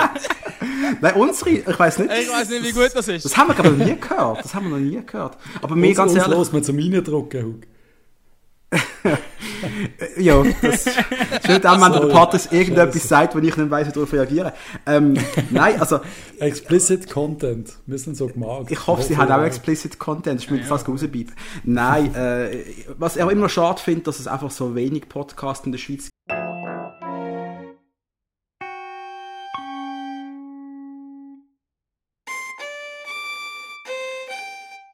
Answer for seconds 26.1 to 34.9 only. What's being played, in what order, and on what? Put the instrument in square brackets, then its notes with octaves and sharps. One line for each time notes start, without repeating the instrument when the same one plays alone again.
[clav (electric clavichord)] D2 G#4 [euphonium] F3 [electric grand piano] E5 E7
[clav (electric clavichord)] G1 E2
[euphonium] F3 [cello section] C#4 A#4 [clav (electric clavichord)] E4
[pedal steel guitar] F#4 [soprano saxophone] G5
[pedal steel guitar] C#4 C#6
[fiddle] C6
D5
D6
C5
G5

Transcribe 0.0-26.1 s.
Nein, unsere, ich weiß nicht. Ich weiß nicht, wie gut das ist. Das haben wir glaube ich noch nie gehört. Das haben wir noch nie gehört. Aber mir Uns, ganz uns ehrlich, los man zum Reindrucken, Hug. Ja, das ist schön, auch wenn der. Patrick irgendetwas sagt, wo ich nicht weiß, wie darauf reagieren. Ähm, nein, also Explicit Content. Wir sind so gemacht. ich hoffe, sie haben auch explicit Content. Das müssen wir fast rausbleiben. Nein, äh, was ich auch immer schade finde, dass es einfach so wenig Podcasts in der Schweiz